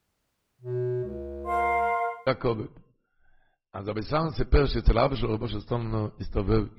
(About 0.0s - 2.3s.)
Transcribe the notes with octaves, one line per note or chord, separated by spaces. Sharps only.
B2
C#2
A#4 F5 C6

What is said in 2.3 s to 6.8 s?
הכובד. אז רבי סארן סיפר שאצל אבא שלו, רבו של סטולנו, הסתובב